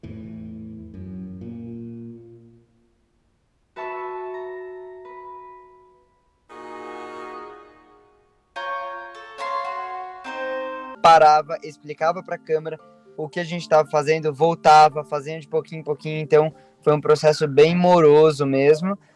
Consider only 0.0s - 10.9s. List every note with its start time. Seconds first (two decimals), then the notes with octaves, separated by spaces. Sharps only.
0.03 E2 A2 E3
0.94 F#2
1.41 A#2
3.76 F#4 B4 E5 A5 C#6 E6
4.34 A#5
5.05 B4
6.50 A#2 D#4 F#4 G#4
8.56 F4 C#5 G5 A#5
9.15 A4
9.38 C#5 F5 A#5 C6
9.65 F#4
10.24 C4 D#4 C5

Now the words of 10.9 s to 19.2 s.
parava, explicava para a câmera o que a gente estava fazendo, voltava, fazendo de pouquinho em pouquinho, então foi um processo bem moroso mesmo,